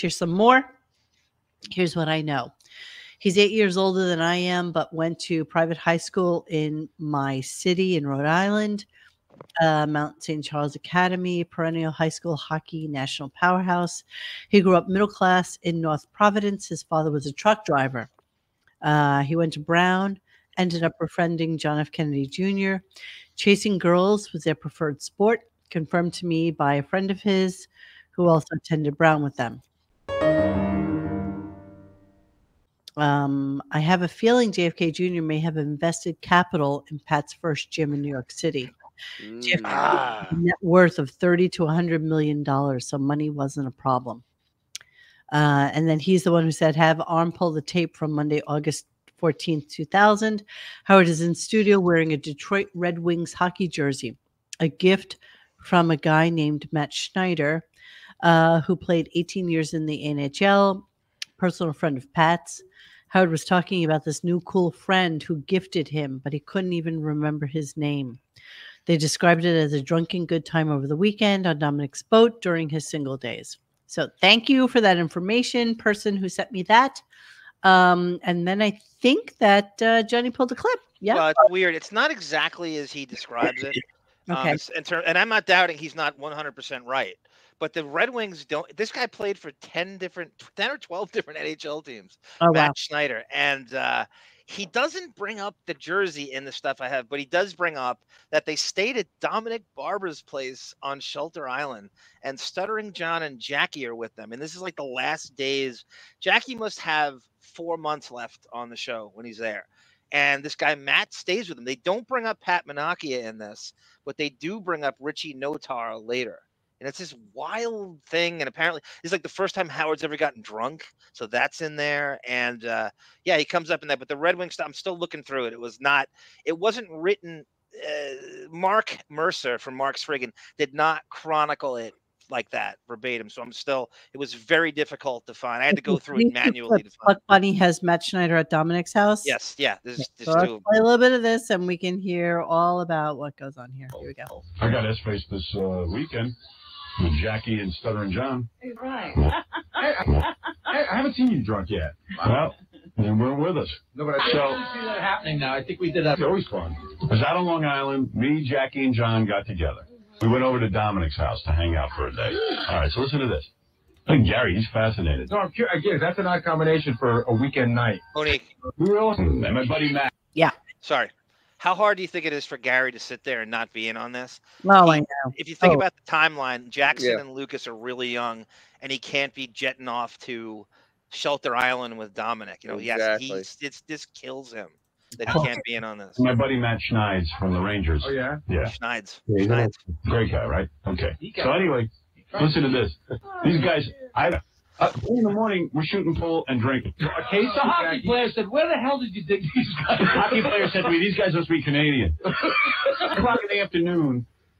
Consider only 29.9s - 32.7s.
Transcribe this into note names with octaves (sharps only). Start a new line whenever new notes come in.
C#5
D#3 D#5
G2
G2
D#3
D#3
G2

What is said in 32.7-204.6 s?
Um, I have a feeling JFK Jr. may have invested capital in Pat's first gym in New York City. JFK Ah. had a net worth of 30 to 100 million dollars, so money wasn't a problem. Uh, and then he's the one who said, Have arm pull the tape from Monday, August 14th, 2000. Howard is in studio wearing a Detroit Red Wings hockey jersey, a gift from a guy named Matt Schneider, uh, who played 18 years in the NHL, personal friend of Pat's. Howard was talking about this new cool friend who gifted him, but he couldn't even remember his name. They described it as a drunken good time over the weekend on Dominic's boat during his single days. So thank you for that information, person who sent me that. Um, and then I think that uh, Johnny pulled a clip. Yeah. Well, it's weird. It's not exactly as he describes it. Um, Okay. it's- in ter- and I'm not doubting he's not 100% right. But the Red Wings don't. This guy played for 10 different, 10 or 12 different NHL teams. Oh, Matt wow. Schneider. And uh, he doesn't bring up the jersey in the stuff I have, but he does bring up that they stayed at Dominic Barbara's place on Shelter Island, and Stuttering John and Jackie are with them. And this is like the last days. Jackie must have four months left on the show when he's there. And this guy Matt stays with him. They don't bring up Pat Manocchia in this, but they do bring up Richie Notar later And it's this wild thing. And apparently, it's like the first time Howard's ever gotten drunk. So that's in there. And uh, yeah, he comes up in that. But the Red Wing stuff, I'm still looking through it. It was not, it wasn't written. Uh, Mark Mercer from Mark's Friggin did not chronicle it like that verbatim. So I'm still, it was very difficult to find. I had to go through it manually to find. Buck Bunny has Matt Schneider at Dominic's house. Yes, yeah. There's, there's So let's two. play a little bit of this and we can hear all about what goes on here. Here we go. I got S-Face this uh, weekend with Jackie and Stuttering John. Right. I, I haven't seen you drunk yet. Well, you weren't with us. No, but I So- don't see that happening now. I think we did that. It's always fun. I was out on Long Island. Me, Jackie, and John got together. We went over to Dominic's house to hang out for a day. All right, so listen to this. I think Gary, he's fascinated. No, I'm curious. Again, that's an odd combination for a weekend night. Monique. We were awesome. And my buddy Matt. Yeah. Sorry. How hard do you think it is for Gary to sit there and not be in on this? Oh, I know. If you think Oh. about the timeline, Jackson Yeah. and Lucas are really young, and he can't be jetting off to Shelter Island with Dominic. You know, he has Exactly. he's it's this kills him that he oh. can't be in on this. My buddy Matt Schneids from the Rangers. Oh, yeah? Yeah. Schneids. Yeah, Schneids. great guy, right? Okay. So anyway, listen to this. These guys, I uh, in the morning we're shooting pool and drinking. A case the hockey player said, "Where the hell did you dig these guys?" Hockey player said to me, "These guys must be Canadian." Two o'clock in the afternoon,